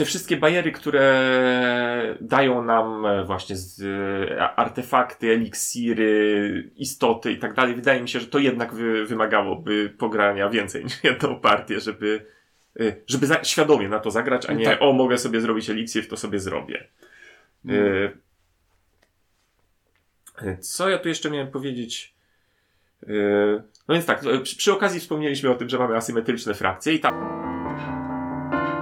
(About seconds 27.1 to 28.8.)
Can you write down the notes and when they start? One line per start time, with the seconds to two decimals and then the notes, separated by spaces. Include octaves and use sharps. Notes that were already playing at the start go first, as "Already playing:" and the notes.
Already playing: F2 E3 A#4 D5
27.21 A3
27.43 F2
27.65 D3
27.87 F2
28.09 F2
28.31 D3
28.52 E3 D4 F4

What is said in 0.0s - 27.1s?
te wszystkie bariery, które dają nam właśnie z, e, artefakty, eliksiry, istoty i tak dalej, wydaje mi się, że to jednak wy, wymagałoby pogrania więcej niż jedną partię, żeby, e, żeby za, świadomie na to zagrać, a nie Tak. o, mogę sobie zrobić eliksir, to sobie zrobię. E, Co ja tu jeszcze miałem powiedzieć? E, No więc tak, e, przy, okazji wspomnieliśmy o tym, że mamy asymetryczne frakcje i ta